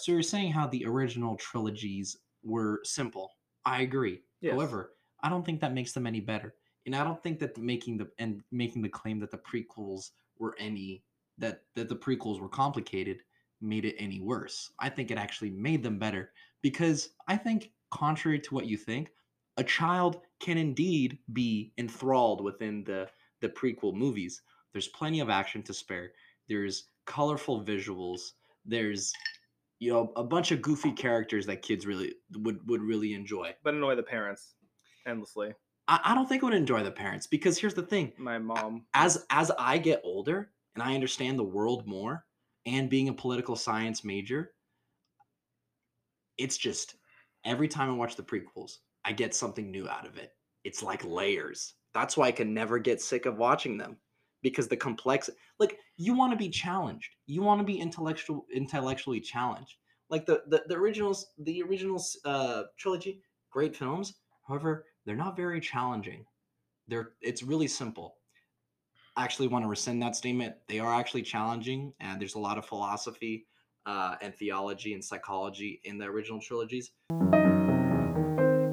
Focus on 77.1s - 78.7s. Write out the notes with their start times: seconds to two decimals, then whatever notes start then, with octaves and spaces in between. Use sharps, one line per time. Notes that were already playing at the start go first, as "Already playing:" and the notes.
Already playing: E3
77.21 F#2
77.33 D#4 D#5
77.45 F#2
77.68 C3
77.91 E2
78.15 D#3
78.38 D#3 C4 C5